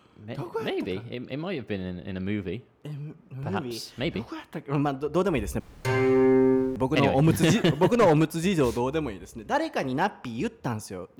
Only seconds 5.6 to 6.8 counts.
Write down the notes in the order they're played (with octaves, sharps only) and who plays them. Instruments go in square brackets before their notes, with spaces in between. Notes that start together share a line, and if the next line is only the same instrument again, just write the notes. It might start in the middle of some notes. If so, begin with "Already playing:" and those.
[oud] C3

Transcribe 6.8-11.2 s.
僕の.おむつのおむつ事情どうでもいいですね。誰かにナッピー言ったんですよ。